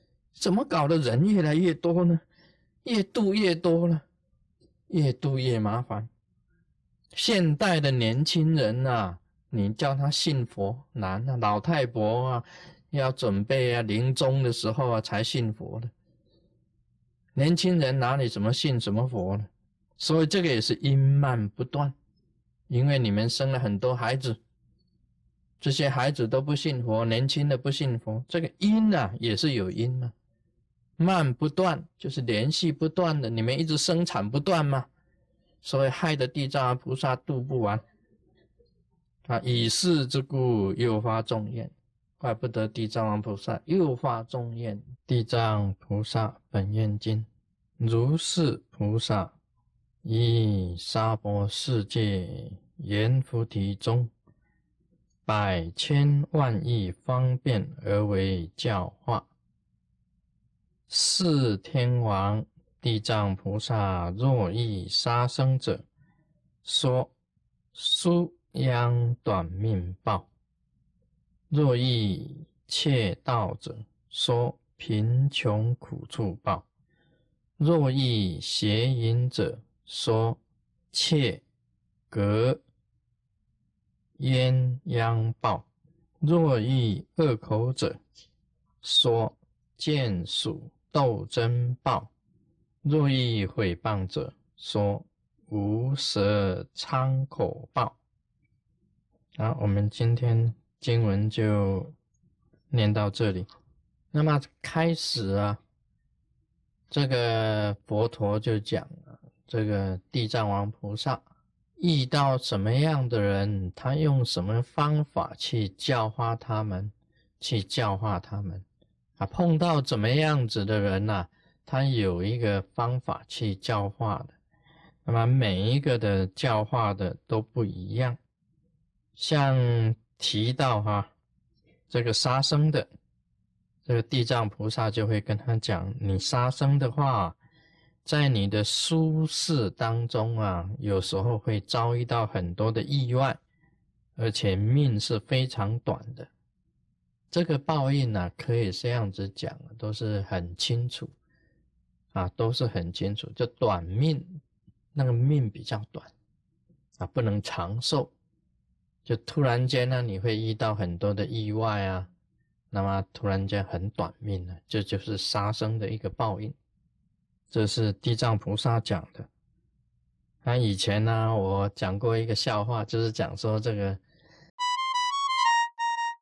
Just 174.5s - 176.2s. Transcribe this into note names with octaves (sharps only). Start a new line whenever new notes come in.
B5
C6
B5
C#6
C6
B5
A#5
A#5
A#5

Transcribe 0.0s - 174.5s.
怎么搞的人越来越多呢？越度越多了，越度越麻烦。现代的年轻人啊，你叫他信佛难啊，老太婆啊，要准备啊临终的时候啊才信佛的。年轻人哪里怎么信什么佛呢？所以这个也是因慢不断。因为你们生了很多孩子，这些孩子都不信佛，年轻的不信佛，这个因啊也是有因嘛，慢不断就是联系不断的，你们一直生产不断嘛，所以害得地藏王菩萨度不完，啊，以是之故又发众愿，怪不得地藏王菩萨又发众愿，地藏菩萨本愿经，如是菩萨。以沙婆世界阎浮提中百千万亿方便而为教化。四天王地藏菩萨若遇杀生者，说殊殃短命报；若遇窃盗者，说贫穷苦处报；若遇邪淫者，说切隔鸳鸯报，若遇恶口者，说见鼠斗争报；若遇毁谤者，说无舌苍口报。好，我们今天经文就念到这里。那么开始啊，这个佛陀就讲了。这个地藏王菩萨遇到什么样的人，他用什么方法去教化他们，去教化他们啊？碰到怎么样子的人呐，他有一个方法去教化的。那么每一个的教化的都不一样。像提到哈，这个杀生的，这个地藏菩萨就会跟他讲：你杀生的话，在你的舒适当中啊，有时候会遭遇到很多的意外，而且命是非常短的。这个报应呢，可以这样子讲，都是很清楚啊，都是很清楚。就短命，那个命比较短啊，不能长寿。就突然间呢，你会遇到很多的意外啊，那么突然间很短命了，这就是杀生的一个报应。这是地藏菩萨讲的。那以前呢，我讲过一个笑话，就是讲说这个